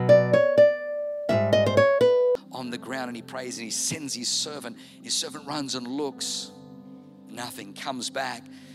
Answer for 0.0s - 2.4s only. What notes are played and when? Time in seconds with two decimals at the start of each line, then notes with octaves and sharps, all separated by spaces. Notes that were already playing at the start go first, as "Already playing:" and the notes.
Already playing: B2 F#3
0.09 D5
0.33 C#5
0.58 D5
1.29 G#2 D#3 G3 E5
1.53 D#5
1.66 C5
1.77 C#5
2.01 B4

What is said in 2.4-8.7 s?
on the ground and he prays and he sends his servant. His servant runs and looks, nothing, comes back,